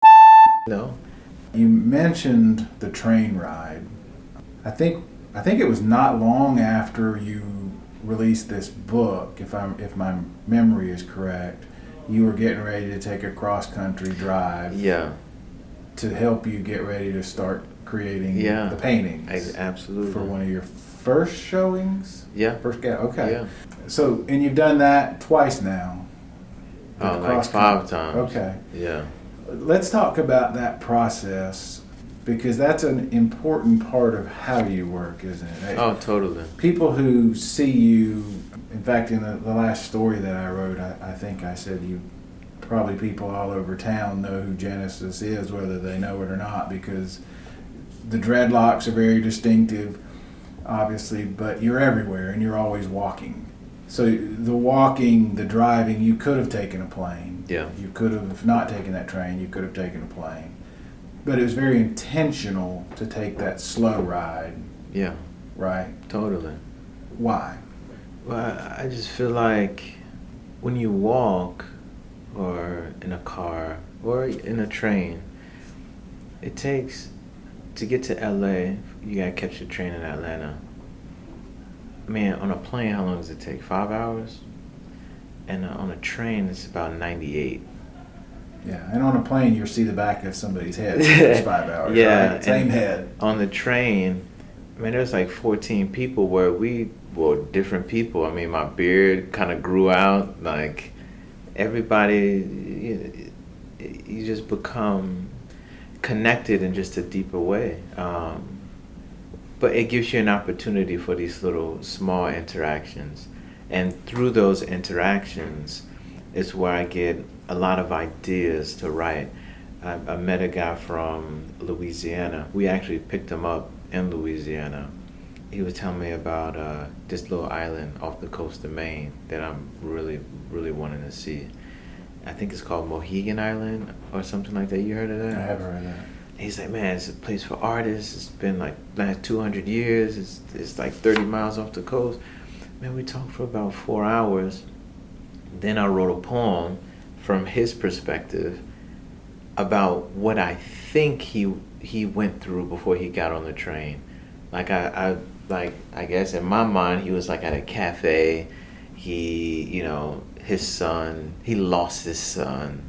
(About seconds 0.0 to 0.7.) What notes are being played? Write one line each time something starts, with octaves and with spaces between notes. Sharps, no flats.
A5